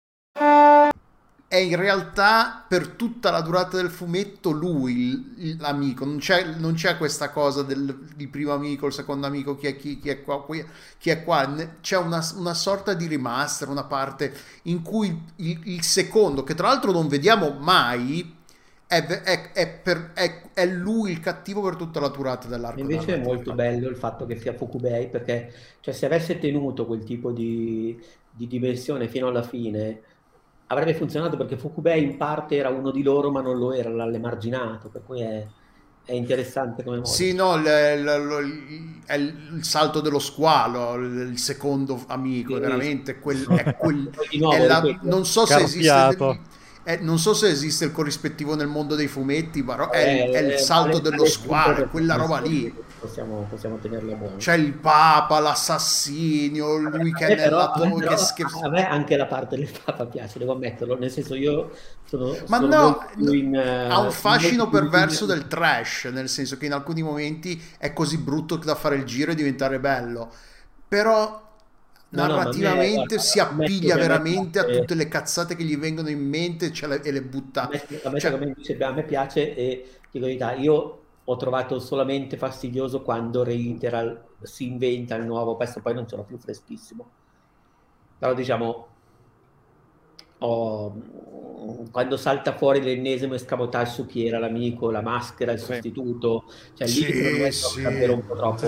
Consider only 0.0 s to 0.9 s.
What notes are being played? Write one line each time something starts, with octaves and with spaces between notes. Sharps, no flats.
D4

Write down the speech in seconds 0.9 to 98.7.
è in realtà per tutta la durata del fumetto lui l'amico, non c'è, non c'è questa cosa del primo amico, il secondo amico, chi è, chi, chi è qua, chi è qua, c'è una, una, sorta di remaster, una parte in cui il, il secondo, che tra l'altro non vediamo mai, è, è, è, per, è, lui il cattivo per tutta la durata dell'arco. Invece è molto bello il fatto che sia Fukubei perché cioè, se avesse tenuto quel tipo di, di, dimensione fino alla fine avrebbe funzionato perché Fukubei in parte era uno di loro ma non lo era, l'emarginato, per cui è, è interessante come modo. Sì, no, l, l, l, è il salto dello squalo, il secondo amico, sì, veramente quel, è quel, è la, non so se esiste eh, non so se esiste il corrispettivo nel mondo dei fumetti, ma è, eh, è il eh, salto dello squalo, quella roba lì. Possiamo, possiamo tenerla buona. C'è il Papa, l'assassinio, lui che è nella torre. A me anche la parte del Papa piace, devo ammetterlo. Nel senso, io sono. Ma sono no, in, uh, ha un fascino perverso in... del trash, nel senso che in alcuni momenti è così brutto da fare il giro e diventare bello. Però narrativamente no, no, me, si appiglia veramente a tutte le cazzate che gli vengono in mente le, e le butta. A me, me, cioè... a me piace e dico verità, io ho trovato solamente fastidioso quando reitera, si inventa il nuovo, questo poi non ce l'ho più freschissimo. Però diciamo, oh, quando salta fuori l'ennesimo escamotage su chi era l'amico, la maschera, il sostituto, cioè lì sì. davvero un po' troppo.